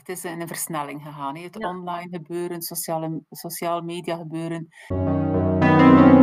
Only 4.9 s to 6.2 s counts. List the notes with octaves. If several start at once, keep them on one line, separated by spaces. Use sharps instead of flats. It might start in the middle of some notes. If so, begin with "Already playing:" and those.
Already playing: F#2 D#3 C#4
D#3
F#2
D#3 B3
C4
F#2
C#4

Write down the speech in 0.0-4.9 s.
Het is een versnelling gegaan. Het online gebeuren, sociale, sociale media gebeuren,